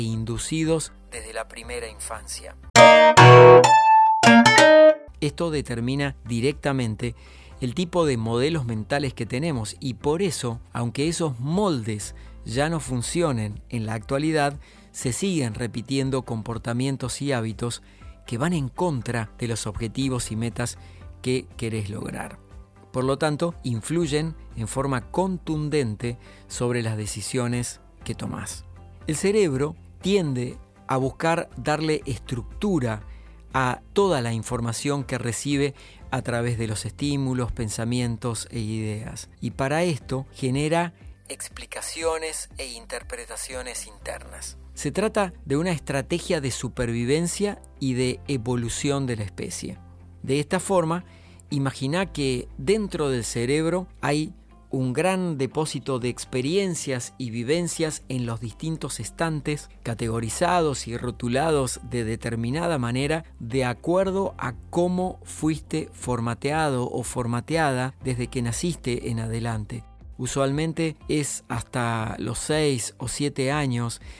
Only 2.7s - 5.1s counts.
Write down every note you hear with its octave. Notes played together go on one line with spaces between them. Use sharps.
A#3 D#4
B2 E3 F#4 A#4
A5
A#3 F5
A4
D#4